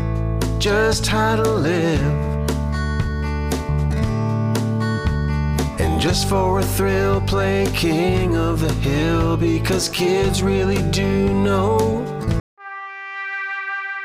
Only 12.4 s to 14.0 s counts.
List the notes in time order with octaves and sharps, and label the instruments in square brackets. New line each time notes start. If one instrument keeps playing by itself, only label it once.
[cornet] G4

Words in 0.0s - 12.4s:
just how to live. And just for a thrill, play King of the Hill because kids really do know